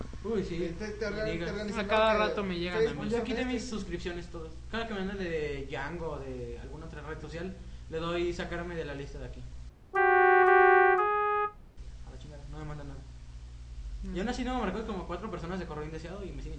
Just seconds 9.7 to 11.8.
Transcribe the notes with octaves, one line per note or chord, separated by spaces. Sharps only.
F#4 G4
G4
G#4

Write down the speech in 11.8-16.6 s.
A la chingada, no me mandan nada. Mm. Y aún así no me marcó como cuatro personas de correo indeseado y me siguen